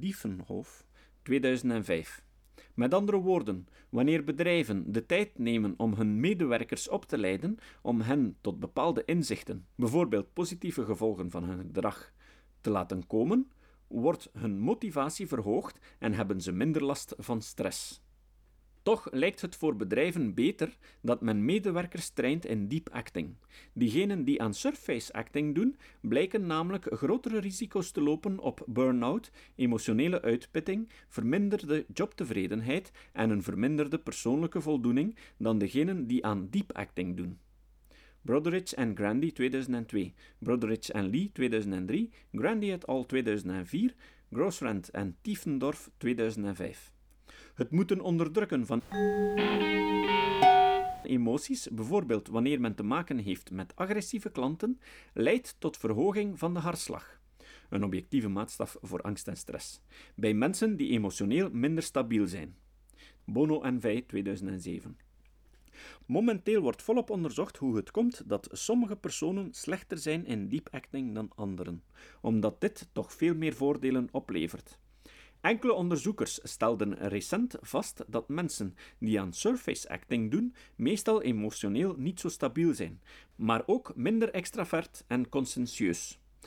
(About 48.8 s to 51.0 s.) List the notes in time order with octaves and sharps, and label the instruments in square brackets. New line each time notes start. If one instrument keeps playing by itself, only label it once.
[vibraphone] G3 G#4
[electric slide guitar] G#3 B3 F4
D#4
G4 A#5
[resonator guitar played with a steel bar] F#5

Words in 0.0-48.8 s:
Diefenhof, 2005. Met andere woorden, wanneer bedrijven de tijd nemen om hun medewerkers op te leiden, om hen tot bepaalde inzichten, bijvoorbeeld positieve gevolgen van hun gedrag, te laten komen, wordt hun motivatie verhoogd en hebben ze minder last van stress. Toch lijkt het voor bedrijven beter dat men medewerkers traint in deep acting. Diegenen die aan surface acting doen, blijken namelijk grotere risico's te lopen op burn-out, emotionele uitputting, verminderde jobtevredenheid en een verminderde persoonlijke voldoening dan degenen die aan deep acting doen. Broderidge en Grandy 2002, Broderidge en Lee 2003, Grandy et al 2004, Grossrand en Tiefendorf 2005. Het moeten onderdrukken van